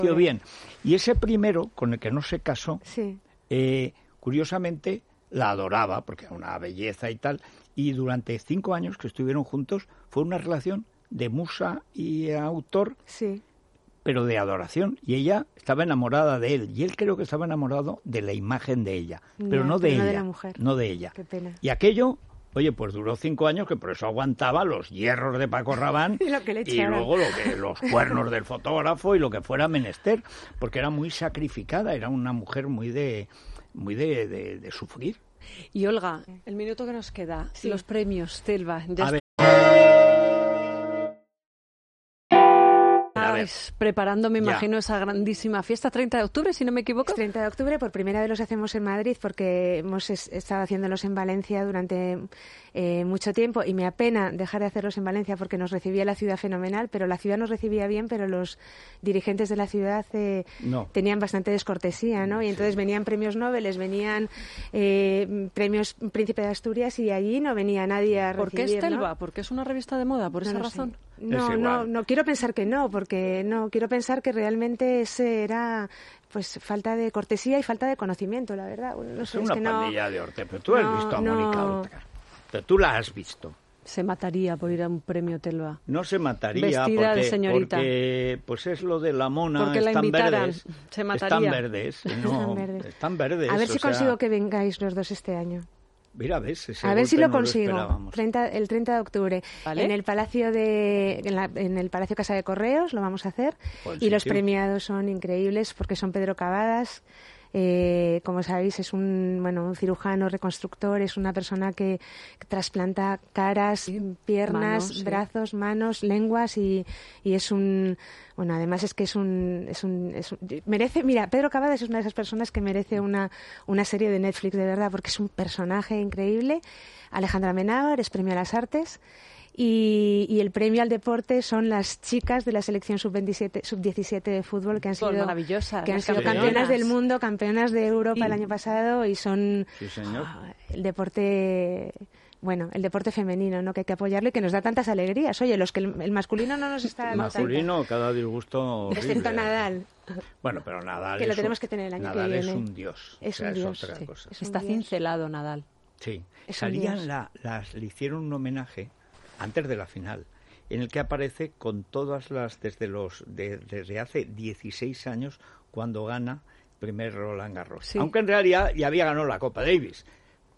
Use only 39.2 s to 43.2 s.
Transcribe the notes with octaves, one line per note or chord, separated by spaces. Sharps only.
A2 D#3
F4 G4 B4